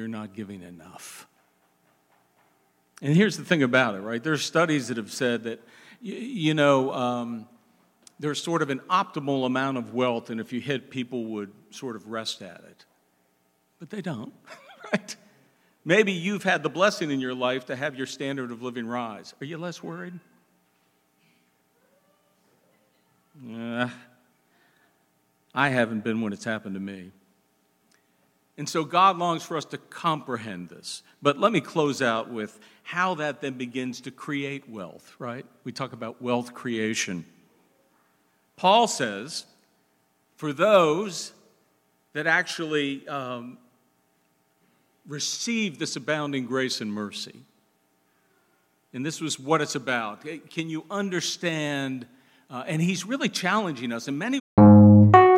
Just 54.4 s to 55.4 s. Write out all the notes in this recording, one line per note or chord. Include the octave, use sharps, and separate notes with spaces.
G#2
F#4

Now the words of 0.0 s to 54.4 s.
you're not giving enough. And here's the thing about it, right? There's studies that have said that, you know, um, there's sort of an optimal amount of wealth, and if you hit, people would sort of rest at it. But they don't, right? Maybe you've had the blessing in your life to have your standard of living rise. Are you less worried? Uh, I haven't been when it's happened to me. And so God longs for us to comprehend this. But let me close out with how that then begins to create wealth, right? We talk about wealth creation. Paul says, for those that actually um, receive this abounding grace and mercy, and this was what it's about. Can you understand? Uh, and he's really challenging us. In many